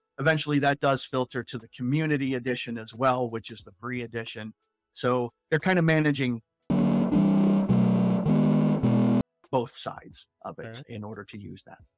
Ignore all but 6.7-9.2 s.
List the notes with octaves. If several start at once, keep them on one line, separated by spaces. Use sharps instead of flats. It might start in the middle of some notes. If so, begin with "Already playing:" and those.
Already playing: D3 F#3 A#3 D4
E3 G3 B3 D4
B2 F#3 A3
D#3 G#3 B3
B2 G#3 B3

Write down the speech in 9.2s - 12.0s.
both sides of it in order to use that.